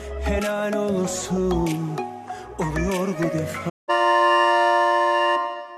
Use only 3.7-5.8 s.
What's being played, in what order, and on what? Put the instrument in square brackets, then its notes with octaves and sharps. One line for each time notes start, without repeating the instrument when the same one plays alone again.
[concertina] F4 D5 A#5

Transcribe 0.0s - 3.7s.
helal olsun. Oluyor bu defa.